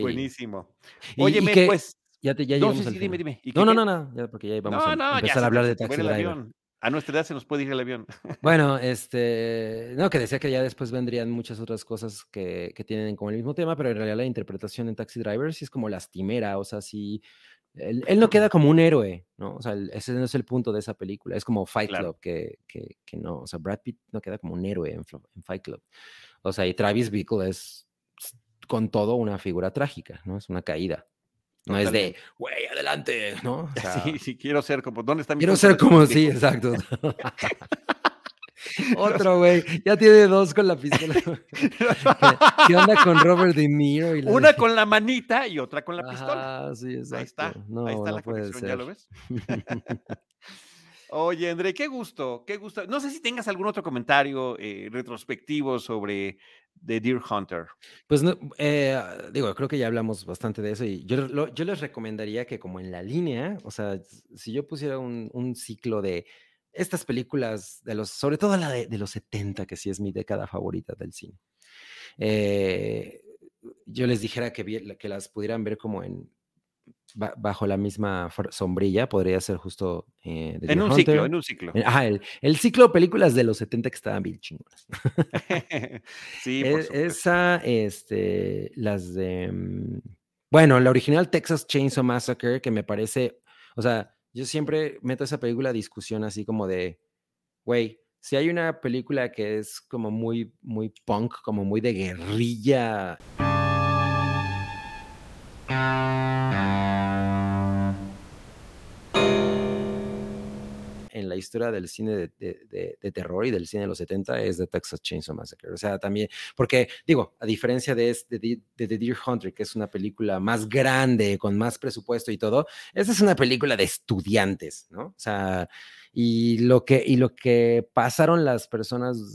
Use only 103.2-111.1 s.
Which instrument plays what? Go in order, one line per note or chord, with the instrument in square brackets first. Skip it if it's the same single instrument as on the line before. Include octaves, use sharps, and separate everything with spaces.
[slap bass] G2 [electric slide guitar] C#3 [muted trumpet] D5 [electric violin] G#5 A5
[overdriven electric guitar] C3
G2
[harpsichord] C#2 G2 C3 F4 D#6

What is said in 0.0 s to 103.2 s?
Buenísimo. Oye, pues ya te ya no, sí, sí, dime, dime. No, no, no, no, ya porque ya vamos a empezar a hablar de Taxi Driver. A nuestra edad se nos puede ir el avión. Bueno, este, no, que decía que ya después vendrían muchas otras cosas que, que tienen como el mismo tema, pero en realidad la interpretación en Taxi Driver sí es como lastimera, o sea, sí, él, él no queda como un héroe, ¿no? O sea, ese no es el punto de esa película, es como Fight Club, que, que, que, no, o sea, Brad Pitt no queda como un héroe en, en Fight Club. O sea, y Travis Bickle es con todo una figura trágica, ¿no? Es una caída. No es de, güey, adelante, ¿no? sí, sí, quiero ser como, ¿dónde está mi Quiero ser como, sí, exacto. Otro, güey. Ya tiene dos con la pistola. ¿Qué, onda con Robert De Niro? Y Una con la manita y otra con la pistola. Ah, sí, exacto. Ahí está. ahí está la conexión, ¿ya lo ves? Oye, André, qué gusto, qué gusto. No sé si tengas algún otro comentario eh, retrospectivo sobre The Deer Hunter. Pues eh, digo, creo que ya hablamos bastante de eso y yo, yo les recomendaría que como en la línea, o sea, si yo pusiera un, ciclo de estas películas, de los, sobre todo la de, los 70, que sí es mi década favorita del cine, eh, yo les dijera que, que las pudieran ver como en bajo la misma sombrilla, podría ser justo eh, en un ciclo, en un ciclo. Ajá, el, ciclo de películas de los 70 que estaban bien chingonas. sí, por e, Esa, este, las de, mm, bueno, la original Texas Chainsaw Massacre, que me parece, o sea, yo siempre meto esa película a discusión así como de, güey, si hay una película que es como muy, muy punk, como muy de guerrilla